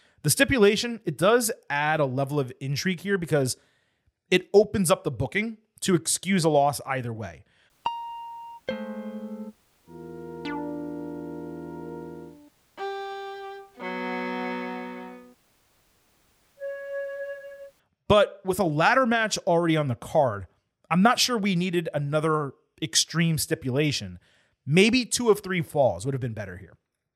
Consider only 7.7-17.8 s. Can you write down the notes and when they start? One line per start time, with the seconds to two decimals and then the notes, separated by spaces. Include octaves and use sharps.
7.86 A#5
8.69 G#3 A3 C5
9.86 E2 F4 A#4
10.45 D4
12.78 G4
13.81 F#3 B3
16.59 C#5